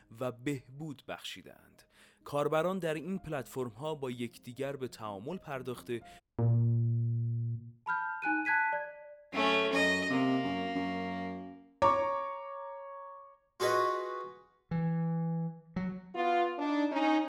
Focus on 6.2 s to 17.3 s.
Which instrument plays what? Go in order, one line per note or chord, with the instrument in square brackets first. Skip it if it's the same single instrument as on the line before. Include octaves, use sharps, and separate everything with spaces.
[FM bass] A#2
[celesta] A5 B5 F6 G6
D#4 G#5 F#6 D#7
A5 F#6 G#6 B6 D#7
D5
[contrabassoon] F#2 [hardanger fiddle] A3 C#4
[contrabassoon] F#2 [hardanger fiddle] D#5
[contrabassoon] C3 [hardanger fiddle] A#3
[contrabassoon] F#2
F#2
[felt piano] C#5 A#5 C#6 D6
[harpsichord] F4 F#4 G#4 B4 D#5
[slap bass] E3
F#3
[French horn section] B3 F4
D4 D#4
C#4 D#4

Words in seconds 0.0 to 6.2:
و بهبود بخشیدند. کاربران در این پلتفرم ها با یکدیگر به تعامل پرداخته